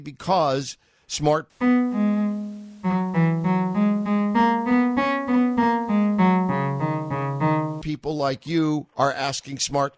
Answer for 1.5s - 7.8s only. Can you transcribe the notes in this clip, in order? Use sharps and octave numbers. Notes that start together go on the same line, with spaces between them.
B3
G#3
F#3
E3
F#3
G#3
G#3
A#3
B3
C#4
B3
A#3
G#3
F#3
C#3
D#3
C#3
D#3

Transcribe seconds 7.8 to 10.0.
people like you are asking smart